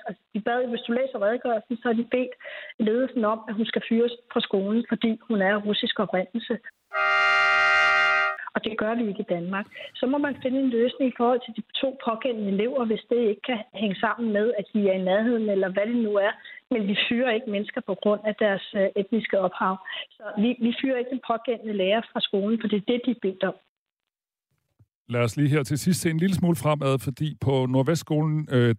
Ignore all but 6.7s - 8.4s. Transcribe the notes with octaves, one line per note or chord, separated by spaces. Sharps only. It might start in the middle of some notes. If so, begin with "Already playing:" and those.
G4 D#5 F5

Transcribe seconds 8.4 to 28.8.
Og det gør vi ikke i Danmark. Så må man finde en løsning i forhold til de to pågældende elever, hvis det ikke kan hænge sammen med, at de er i nærheden, eller hvad det nu er. Men vi fyrer ikke mennesker på grund af deres øh, etniske ophav. Så vi, vi fyrer ikke den pågældende lærer fra skolen, for det er det, de er bedt om. Lad os lige her til sidst se en lille smule fremad, fordi på Nordvestskolen, øh,